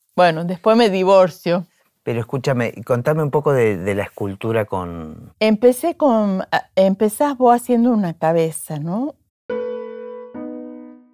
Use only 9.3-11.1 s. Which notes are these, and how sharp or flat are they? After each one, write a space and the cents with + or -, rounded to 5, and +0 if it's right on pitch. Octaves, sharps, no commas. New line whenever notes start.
A3 +30 B4 +0
B3 +0 D#4 -20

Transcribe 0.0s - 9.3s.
bueno, después me divorcio. Pero escúchame, contame un poco de, la escultura con... Empecé con, empezás vos haciendo una cabeza, ¿no?